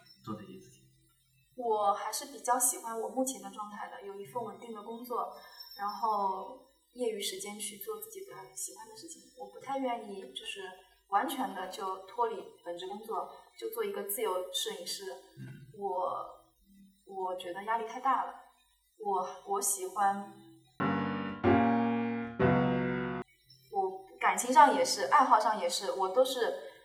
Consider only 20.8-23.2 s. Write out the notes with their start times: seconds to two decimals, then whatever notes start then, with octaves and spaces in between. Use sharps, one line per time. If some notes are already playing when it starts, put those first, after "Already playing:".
Already playing: G2 D3 A#3 C#4 G4
21.44 A#2 A#3 C#4 G4
22.39 C#2 B2 F#3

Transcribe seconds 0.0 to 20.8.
做这些事情？我还是比较喜欢我目前的状态的，有一份稳定的工作，然后业余时间去做自己的喜欢的事情。我不太愿意就是完全的就脱离本职工作，就做一个自由摄影师。我我觉得压力太大了。我我喜欢，